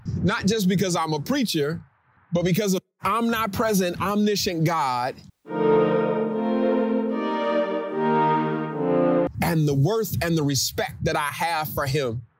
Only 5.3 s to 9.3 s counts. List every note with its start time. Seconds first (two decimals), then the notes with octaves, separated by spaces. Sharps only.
5.48 D3 F3 A3 D#4 A#4
6.29 A3 C4 F4 A#4
7.10 G3 A#3 D#4 A#4 D5
7.91 D#3 A#3 D#4 G4 A#4
8.72 D3 F3 C4